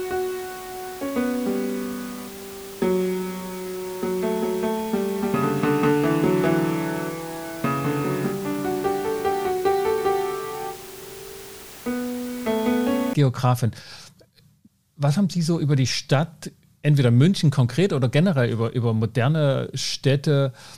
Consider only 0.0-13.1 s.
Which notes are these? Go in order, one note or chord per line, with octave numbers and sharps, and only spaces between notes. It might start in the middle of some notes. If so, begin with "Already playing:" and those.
Already playing: F#4
F#4
C#4
B3
G3
F#3
F#3
A3
F#3
A3
G3
G3
C#3
D3
D3
D3
E3
F#3
E3
C#3
D3
F#3
G3
D4
F#4
G4
A4
G4
F#4
G4
A4
G4
B3
A3
B3
C#4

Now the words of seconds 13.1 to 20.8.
Geografin. Was haben Sie so über die Stadt entweder München konkret oder generell über, über moderne Städte,